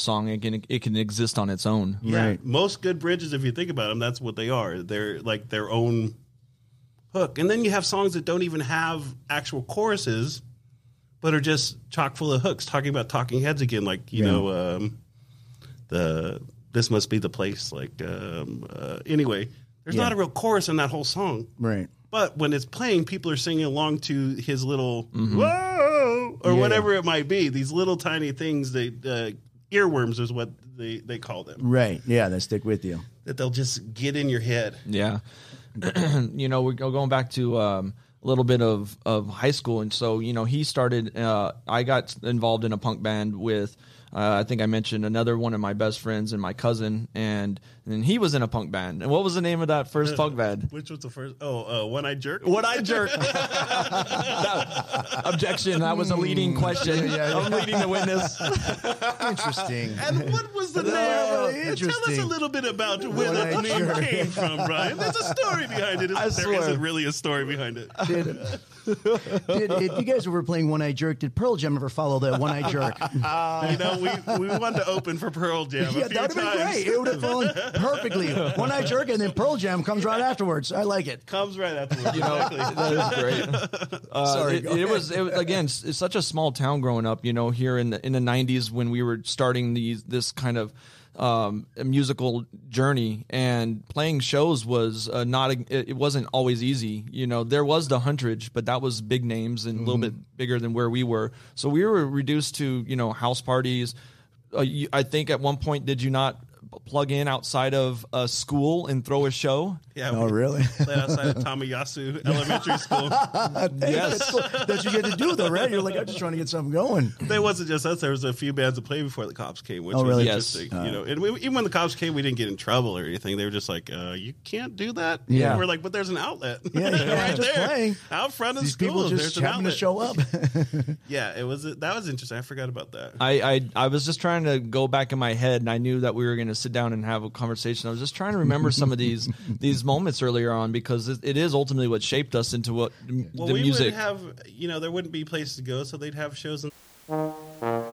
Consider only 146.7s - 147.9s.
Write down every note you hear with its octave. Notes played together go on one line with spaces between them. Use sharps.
D#3
A#2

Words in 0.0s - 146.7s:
song. It can, it can exist on its own. Right. Most good bridges, if you think about them, that's what they are. They're like their own hook. And then you have songs that don't even have actual choruses, but are just chock full of hooks, talking about talking heads again, like you Yeah. know, um, the this must be the place. Like um, uh, anyway, there's Yeah. not a real chorus in that whole song. right. But when it's playing, people are singing along to his little whoa or Yeah. whatever it might be. These little tiny things, they uh, earworms is what they, they call them. Right. Yeah, they stick with you. That they'll just get in your head. Yeah. you know, we're going back to um, a little bit of, of high school. And so, you know, he started, uh, I got involved in a punk band with, uh, I think I mentioned another one of my best friends and my cousin, and and he was in a punk band. And what was the name of that first punk band? Which was the first? Oh, uh, one eye jerk. What I jerk. Objection. That was a leading question. I'm leading the witness. Interesting. And what was the name? Tell us a little bit about where that One-eyed name jerk. came from, Brian. There's a story behind it. I There swear. isn't really a story behind it. did, did if you guys were playing One Eye Jerk, did Pearl Jam ever follow that One Eye Jerk? you know, we, we wanted to open for Pearl Jam a yeah, few that would have been times. great. It would have fallen perfectly. One Eye Jerk, and then Pearl Jam comes right afterwards. I like it. Comes right afterwards. You know, exactly. that is great. Uh, Sorry, it, it was, it was again. It's, it's such a small town growing up. You know, here in the in the '90s when we were starting these this kind of um, a musical journey, and playing shows was uh, not a, it wasn't always easy. You know, there was the Huntridge, but that was big names and a little bit bigger than where we were. So we were reduced to you know house parties. Uh, you, I think at one point, did you not plug in outside of a school and throw a show? Yeah, Oh, really? Played outside of Tomiyasu Elementary School. Yes. That's what you get to do, though, right? You're like, I'm just trying to get something going. There wasn't just us. There was a few bands that played before the cops came, which Oh, was really? Yes. interesting. You know, and we, even when the cops came, we didn't get in trouble or anything. They were just like, uh, "You can't do that." Yeah. And we're like, "But there's an outlet. Yeah, yeah, right just there, playing. out front of These school. people there's just an happened to show up. Yeah, it was. That was interesting. I forgot about that. I, I I was just trying to go back in my head, and I knew that we were going to sit down and have a conversation. I was just trying to remember some of these these moments earlier on because it, it is ultimately what shaped us into what well, the we music. would have, you know, there wouldn't be places to go, so they'd have shows in